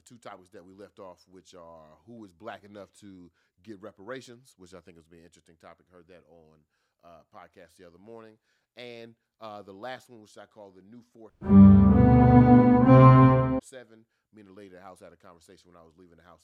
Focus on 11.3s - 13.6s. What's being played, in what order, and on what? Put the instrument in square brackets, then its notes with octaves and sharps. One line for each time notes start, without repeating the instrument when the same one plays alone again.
[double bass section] D2 G2 C3 G3
B2 B3
C3 C4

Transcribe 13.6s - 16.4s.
7, me and the lady at the house had a conversation when I was leaving the house